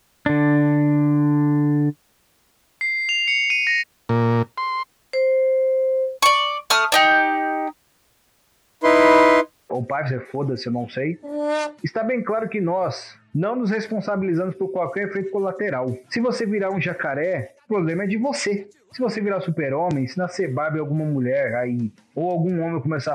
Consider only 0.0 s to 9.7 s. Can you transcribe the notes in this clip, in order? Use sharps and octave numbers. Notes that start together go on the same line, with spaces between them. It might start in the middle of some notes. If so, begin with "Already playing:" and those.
D3 D4
C7
F7
C#7
D#7
A#6
A#2
C6
C5
D5 C#6
A3 D#6 F6
D4 D#4 G4
D#4 E4 B4 C6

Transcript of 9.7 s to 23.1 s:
ou Pfizer, foda-se, eu não sei, está bem claro que nós não nos responsabilizamos por qualquer efeito colateral. Se você virar um jacaré, o problema é de você. Se você virar super-homem, se nascer Barbie alguma mulher aí, ou algum homem começar